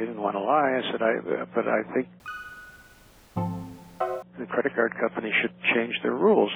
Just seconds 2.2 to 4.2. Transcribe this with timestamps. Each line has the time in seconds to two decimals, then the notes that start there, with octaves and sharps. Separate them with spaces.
2.26 D#6 F#6
3.36 G#1 G#2 F3 C4 A4
4.00 F#4 C5 D#5 E5 F#5